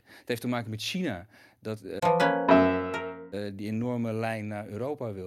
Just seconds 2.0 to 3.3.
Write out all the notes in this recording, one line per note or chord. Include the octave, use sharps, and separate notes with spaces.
E3 F3
A#3 C#4 B4
F#2 E5
A#4